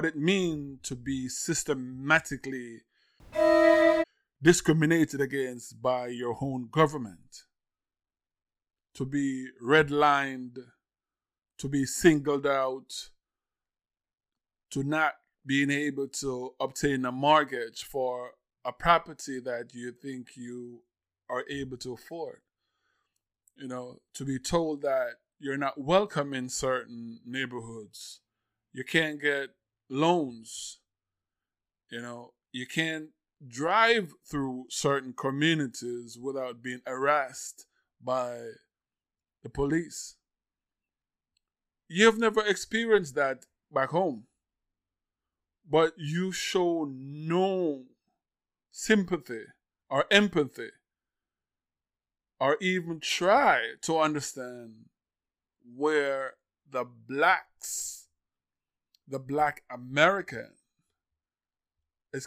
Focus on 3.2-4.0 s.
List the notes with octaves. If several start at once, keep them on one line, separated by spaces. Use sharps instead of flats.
E4 D#5